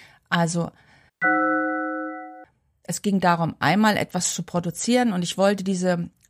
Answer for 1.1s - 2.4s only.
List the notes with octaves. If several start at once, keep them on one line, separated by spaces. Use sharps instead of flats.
D#4 C5 F#5 E6 F#6 B6